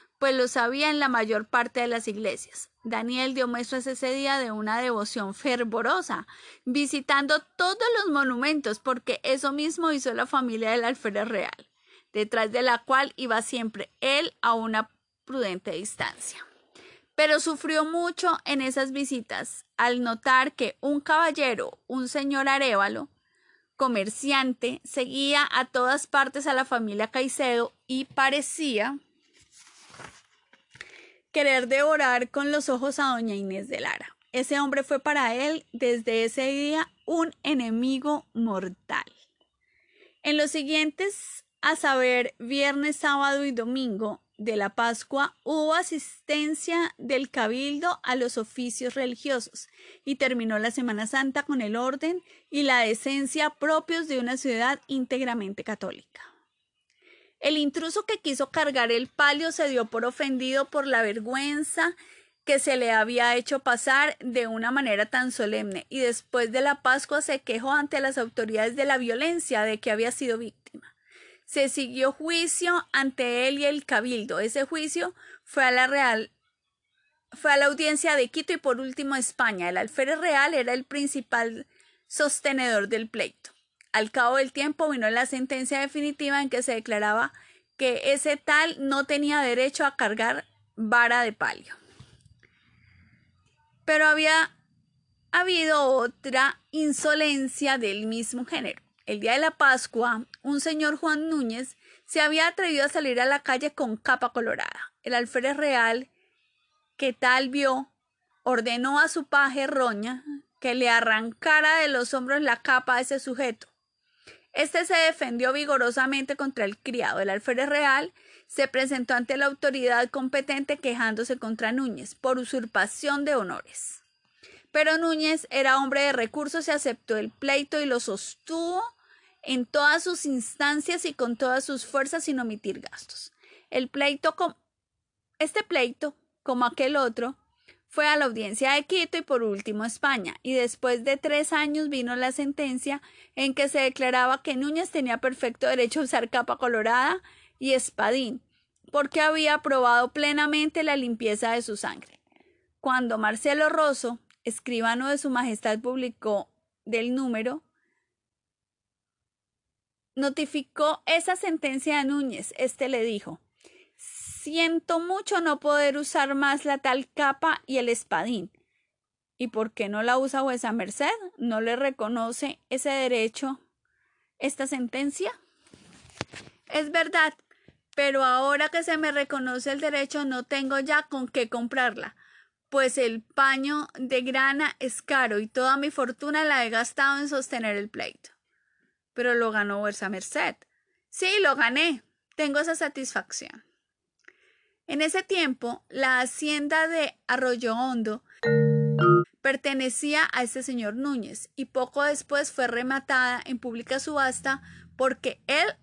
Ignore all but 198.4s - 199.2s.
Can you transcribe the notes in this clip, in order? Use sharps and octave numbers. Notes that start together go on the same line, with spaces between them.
D3 A3 A#4
D#3 F4 D#6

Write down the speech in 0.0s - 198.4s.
pues los había en la mayor parte de las iglesias. Daniel dio muestras ese día de una devoción fervorosa, visitando todos los monumentos, porque eso mismo hizo la familia del alférez real, detrás de la cual iba siempre él a una prudente distancia pero sufrió mucho en esas visitas al notar que un caballero, un señor Arevalo, comerciante, seguía a todas partes a la familia Caicedo y parecía querer devorar con los ojos a doña Inés de Lara. Ese hombre fue para él desde ese día un enemigo mortal. En los siguientes, a saber, viernes, sábado y domingo, de la Pascua hubo asistencia del cabildo a los oficios religiosos y terminó la Semana Santa con el orden y la decencia propios de una ciudad íntegramente católica. El intruso que quiso cargar el palio se dio por ofendido por la vergüenza que se le había hecho pasar de una manera tan solemne y después de la Pascua se quejó ante las autoridades de la violencia de que había sido víctima se siguió juicio ante él y el cabildo. Ese juicio fue a la Real fue a la audiencia de Quito y por último España. El alférez real era el principal sostenedor del pleito. Al cabo del tiempo vino la sentencia definitiva en que se declaraba que ese tal no tenía derecho a cargar vara de palio. Pero había habido otra insolencia del mismo género. El día de la Pascua, un señor Juan Núñez se había atrevido a salir a la calle con capa colorada. El alférez real, que tal vio, ordenó a su paje Roña que le arrancara de los hombros la capa a ese sujeto. Este se defendió vigorosamente contra el criado. El alférez real se presentó ante la autoridad competente quejándose contra Núñez por usurpación de honores. Pero Núñez era hombre de recursos y aceptó el pleito y lo sostuvo en todas sus instancias y con todas sus fuerzas sin omitir gastos. El pleito, este pleito, como aquel otro, fue a la audiencia de Quito y por último España, y después de tres años vino la sentencia en que se declaraba que Núñez tenía perfecto derecho a usar capa colorada y espadín, porque había probado plenamente la limpieza de su sangre. Cuando Marcelo Rosso, escribano de su Majestad publicó del número, notificó esa sentencia a Núñez. Este le dijo Siento mucho no poder usar más la tal capa y el espadín. ¿Y por qué no la usa vuesa merced? ¿No le reconoce ese derecho esta sentencia? Es verdad, pero ahora que se me reconoce el derecho no tengo ya con qué comprarla pues el paño de grana es caro y toda mi fortuna la he gastado en sostener el pleito. Pero lo ganó vuesa merced. Sí, lo gané. Tengo esa satisfacción. En ese tiempo, la hacienda de Arroyo Hondo